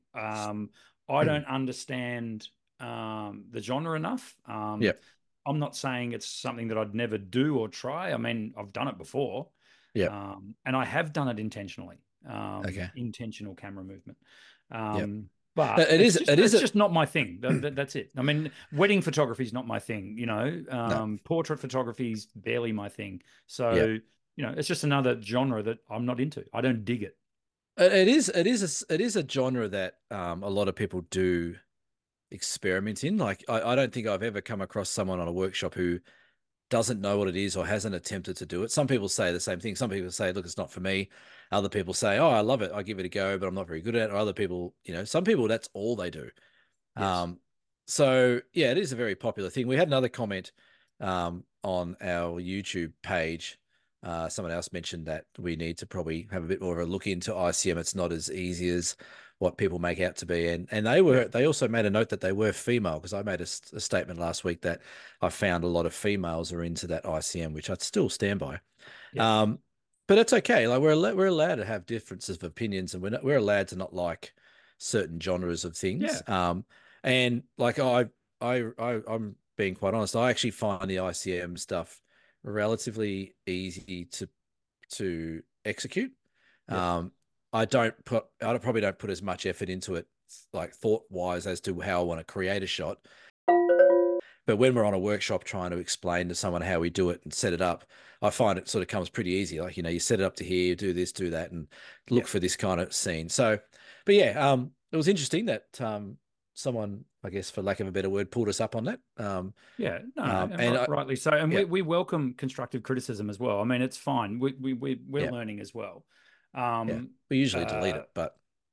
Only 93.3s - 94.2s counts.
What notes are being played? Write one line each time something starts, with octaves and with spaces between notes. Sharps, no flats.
F4 F5
C5
C#5
F4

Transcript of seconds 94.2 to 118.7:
But when we're on a workshop trying to explain to someone how we do it and set it up, I find it sort of comes pretty easy. Like, you know, you set it up to here, you do this, do that, and look Yeah. for this kind of scene. So, but yeah, um, it was interesting that um, someone, I guess, for lack of a better word, pulled us up on that. Um, Yeah, no, Um, and and I- rightly so. And yeah. we, we welcome constructive criticism as well. I mean, it's fine. We we, we we're Yeah. learning as well. Um, yeah, we usually delete uh, it, but